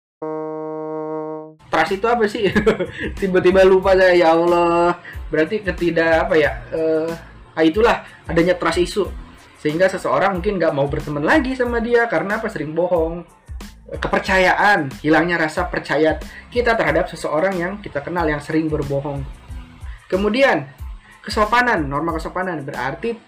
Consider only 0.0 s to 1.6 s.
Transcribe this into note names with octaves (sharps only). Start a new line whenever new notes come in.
D#3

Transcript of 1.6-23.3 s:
trust itu apa sih? Tiba-tiba lupa saya ya Allah. Berarti ketidak apa ya? Uh, itulah adanya trust issue sehingga seseorang mungkin nggak mau berteman lagi sama dia karena apa sering bohong kepercayaan hilangnya rasa percaya kita terhadap seseorang yang kita kenal yang sering berbohong kemudian kesopanan norma kesopanan. Berarti